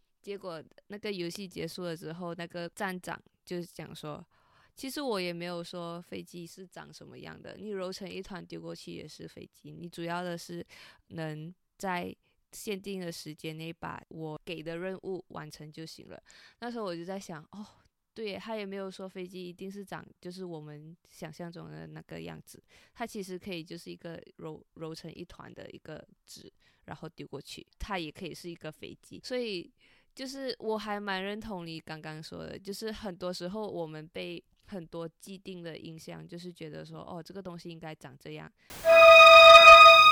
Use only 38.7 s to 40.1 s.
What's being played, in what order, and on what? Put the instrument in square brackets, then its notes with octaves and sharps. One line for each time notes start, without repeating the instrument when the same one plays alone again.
[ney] E5 [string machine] D#6